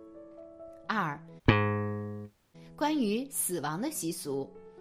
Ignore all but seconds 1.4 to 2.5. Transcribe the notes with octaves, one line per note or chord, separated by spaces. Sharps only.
G#2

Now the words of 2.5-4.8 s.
关于死亡的习俗。